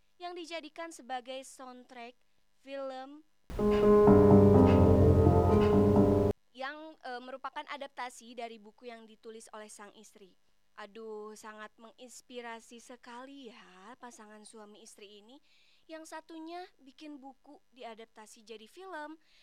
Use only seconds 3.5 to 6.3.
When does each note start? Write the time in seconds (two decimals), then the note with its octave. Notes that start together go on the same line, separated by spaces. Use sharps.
3.59 G#3
3.83 G#3
4.07 G2
4.31 G2
4.54 F2
4.78 F1
5.02 F1
5.26 F3
5.49 G#3
5.73 G2
5.96 G2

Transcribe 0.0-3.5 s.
yang dijadikan sebagai soundtrack film